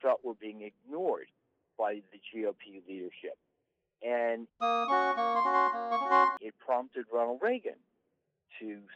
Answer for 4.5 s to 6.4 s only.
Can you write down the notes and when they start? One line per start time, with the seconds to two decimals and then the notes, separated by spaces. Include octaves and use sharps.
4.61 A#3 D#6
4.88 C#4 F#4 C#6
5.17 A#3 C#6
5.35 C6
5.44 C#4 F#4
5.54 C6
5.73 A#3
5.91 C#6
6.00 C#4 F#4
6.11 C6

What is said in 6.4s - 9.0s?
it prompted Ronald Reagan to